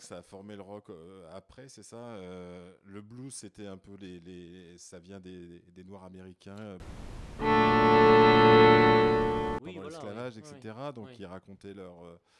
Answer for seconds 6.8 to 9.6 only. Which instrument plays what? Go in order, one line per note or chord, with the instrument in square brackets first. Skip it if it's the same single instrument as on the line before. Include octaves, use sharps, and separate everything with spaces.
[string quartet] A#2 D3 F#3 A3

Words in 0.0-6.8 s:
Ça a formé le rock euh, après, c'est ça. euh, le blues, c'était un peu les, les- ça vient des, des Noirs américains euh,